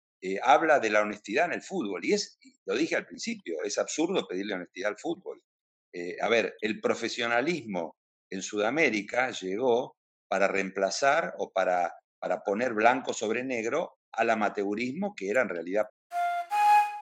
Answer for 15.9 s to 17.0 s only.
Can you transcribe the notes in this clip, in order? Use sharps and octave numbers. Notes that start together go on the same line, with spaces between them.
F5
G#5